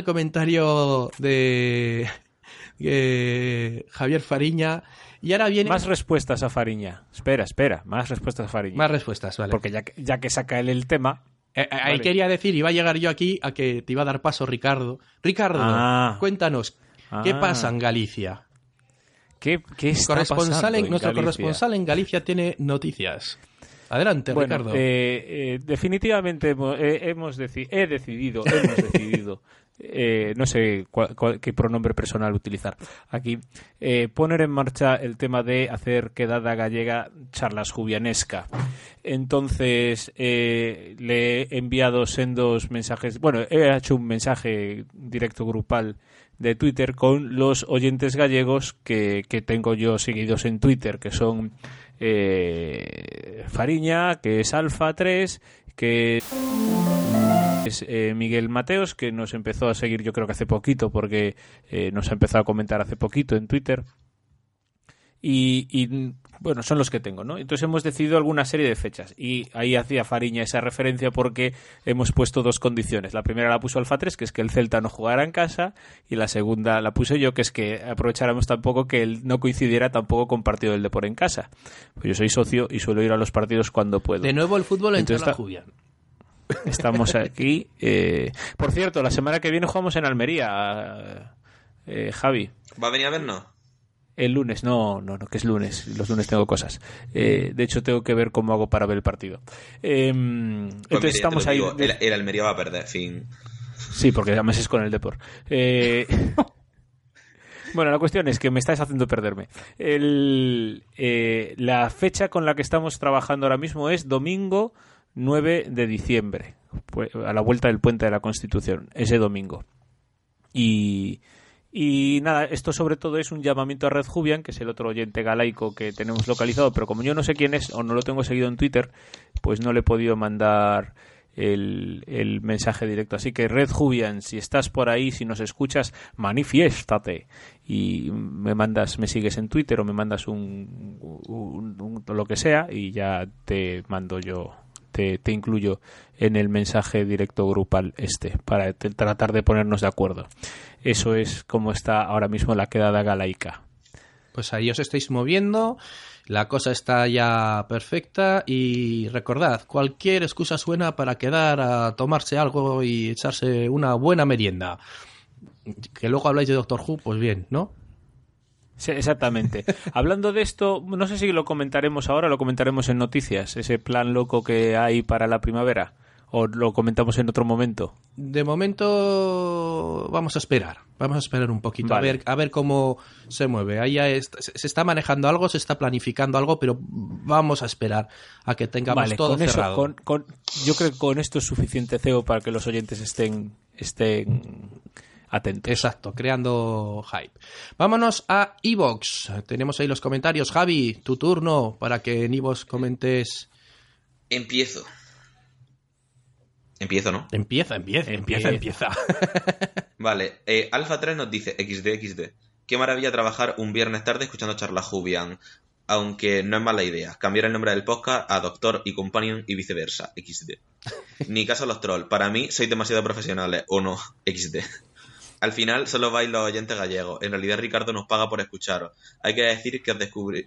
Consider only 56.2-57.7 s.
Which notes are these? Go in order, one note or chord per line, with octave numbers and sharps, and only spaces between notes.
C4
A3
F3
C4 D5
A2
E5
F3
F5
C4 E5